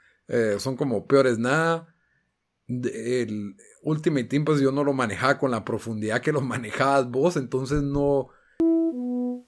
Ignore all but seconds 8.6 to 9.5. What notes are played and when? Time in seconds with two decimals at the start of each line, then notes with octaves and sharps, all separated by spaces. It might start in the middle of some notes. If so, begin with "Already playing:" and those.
Already playing: E4
8.92 B3